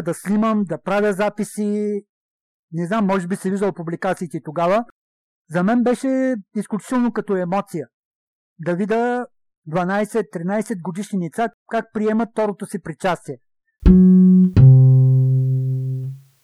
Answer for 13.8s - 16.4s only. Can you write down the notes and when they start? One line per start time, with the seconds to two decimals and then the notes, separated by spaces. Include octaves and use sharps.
13.86 F#3
14.57 C3